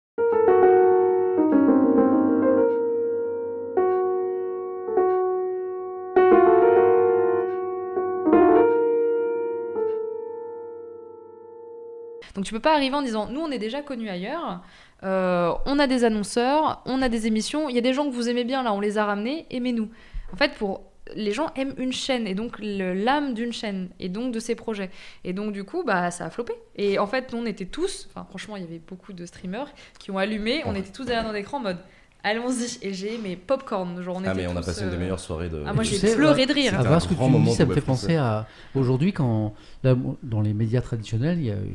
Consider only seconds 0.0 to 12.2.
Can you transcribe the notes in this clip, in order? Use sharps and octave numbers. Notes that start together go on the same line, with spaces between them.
A#4
A4
F#4
F#4
D#4
C#4
C4
A#3
C4
D#4
A#4
C5
A#4
F#4
A4
F#4
F#4
F4
A4
A#4
F#4
F#4
D#4
F4
F#4
A4
A#4
A4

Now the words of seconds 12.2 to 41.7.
Donc tu peux pas arriver en disant nous on est déjà connus ailleurs. euh, on a des annonceurs, on a des émissions, il y a des gens que vous aimez bien là, on les a ramenés, aimez-nous. En fait, pour les gens aiment une chaîne et donc l'âme d'une chaîne et donc de ses projets. Et donc du coup, bah ça a floppé. Et en fait, on était tous, enfin franchement, il y avait beaucoup de streamers qui ont allumé, on était tous derrière notre écran en mode allons-y. Et j'ai mes popcorn, genre on Ah, mais on a passé une des euh, meilleures soirées de. Ah moi j'ai pleuré de rire. À ce que tu dis, ça me fait penser à aujourd'hui quand là, dans les médias traditionnels, il y a,